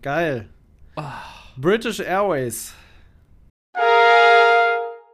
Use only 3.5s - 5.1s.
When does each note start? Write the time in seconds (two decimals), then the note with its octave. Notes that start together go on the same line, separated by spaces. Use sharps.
3.78 G#4 A#4 F5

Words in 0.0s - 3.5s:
Geil. Ah. British Airways.